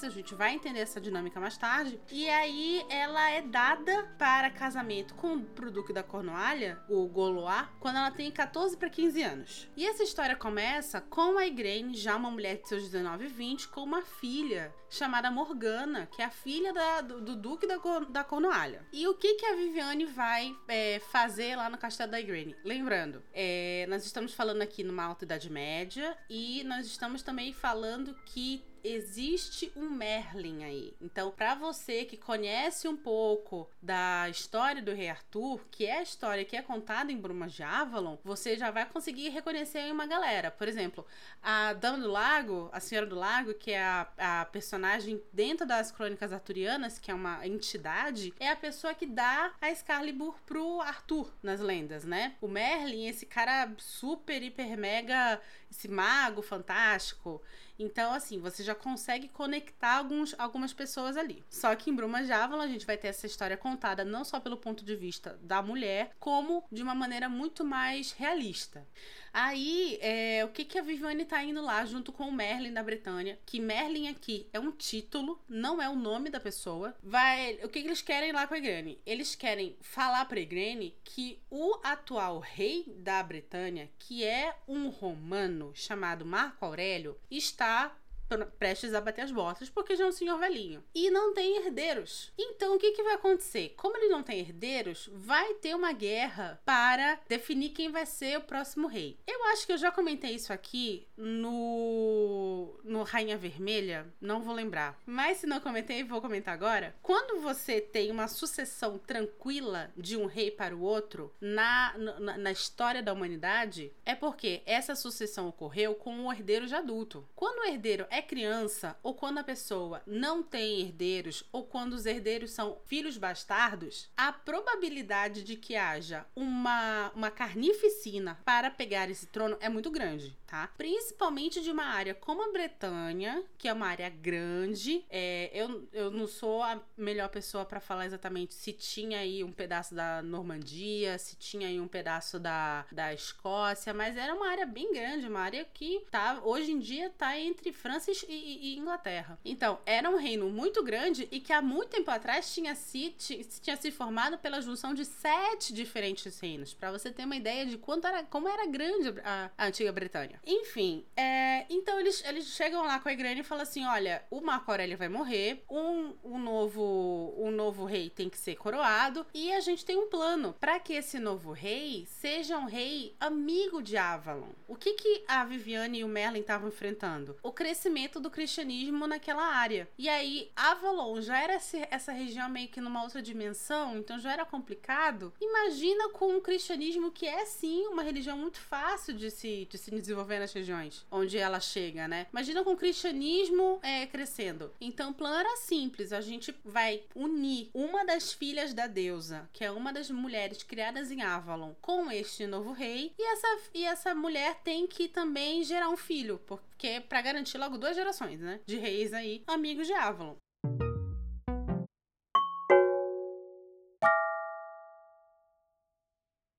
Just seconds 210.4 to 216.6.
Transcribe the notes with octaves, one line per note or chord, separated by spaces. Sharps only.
B2 D3
D#2 A#2 A#4 D#6
F#2
A#1
A#1 B3
C3 F3 G3
C#6
F#4 B4 C#5 G#5
E5 G#5 D6 F6 A#6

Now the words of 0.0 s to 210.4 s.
a gente vai entender essa dinâmica mais tarde tarde. E aí ela é dada para casamento com o Duque da Cornualha, o Goloá, quando ela tem 14 para 15 anos. E essa história começa com a Igraine, já uma mulher de seus 19 e 20, com uma filha chamada Morgana, que é a filha da, do, do, Duque da, da Cornualha. E o que, que a Viviane vai é, fazer lá no castelo da Igraine? Lembrando, é, nós estamos falando aqui numa alta idade média e nós estamos também falando que existe um Merlin aí. Então, para você que conhece um pouco da história do Rei Arthur, que é a história que é contada em Brumas de Avalon, você já vai conseguir reconhecer aí uma galera. Por exemplo, a Dama do Lago, a Senhora do Lago, que é a, a personagem dentro das Crônicas Arturianas, que é uma entidade, é a pessoa que dá a Excalibur pro Arthur nas lendas, né? O Merlin, esse cara super, hiper, mega, esse mago fantástico. Então, assim, você já consegue conectar alguns, algumas pessoas ali. Só que em Bruma de Avalon a gente vai ter essa história contada não só pelo ponto de vista da mulher, como de uma maneira muito mais realista. Aí, é, o que, que a Viviane tá indo lá junto com o Merlin da Bretanha? Que Merlin aqui é um título, não é o nome da pessoa. Vai, o que, que eles querem lá com a Igrene? Eles querem falar pra Igrene que o atual rei da Bretanha, que é um romano chamado Marco Aurélio, está está prestes a bater as botas, porque já é um senhor velhinho. E não tem herdeiros. Então, o que, que vai acontecer? Como ele não tem herdeiros, vai ter uma guerra para definir quem vai ser o próximo rei. Eu acho que eu já comentei isso aqui no, no Rainha Vermelha, não vou lembrar. Mas se não comentei, vou comentar agora. Quando você tem uma sucessão tranquila de um rei para o outro na, na, na história da humanidade, é porque essa sucessão ocorreu com um herdeiro de adulto. Quando o herdeiro é criança, ou quando a pessoa não tem herdeiros, ou quando os herdeiros são filhos bastardos, a probabilidade de que haja uma, uma carnificina para pegar esse trono é muito grande, tá? Principalmente de uma área como a Bretanha, que é uma área grande. É, eu, eu não sou a melhor pessoa para falar exatamente se tinha aí um pedaço da Normandia, se tinha aí um pedaço da, da Escócia, mas era uma área bem grande, uma área que tá, hoje em dia tá entre França e, e, e Inglaterra. Então, era um reino muito grande e que há muito tempo atrás tinha se, tinha se formado pela junção de sete diferentes reinos, para você ter uma ideia de quanto era, como era grande a, a antiga Bretanha. Enfim, é, então eles, eles chegam lá com a Igrane e falam assim: olha, o Marco Aurélio vai morrer, um, um, novo, um novo rei tem que ser coroado, e a gente tem um plano para que esse novo rei seja um rei amigo de Avalon. O que, que a Viviane e o Merlin estavam enfrentando? O crescimento do cristianismo naquela área. E aí, Avalon já era essa região meio que numa outra dimensão, então já era complicado. Imagina com um cristianismo que é sim uma religião muito fácil de se, de se desenvolver nas regiões onde ela chega, né? Imagina com o cristianismo é, crescendo. Então o plano era simples: a gente vai unir uma das filhas da deusa, que é uma das mulheres criadas em Avalon, com este novo rei, e essa, e essa mulher tem que também gerar um filho, porque é para garantir logo duas gerações, né? De reis aí, amigos de Avalon.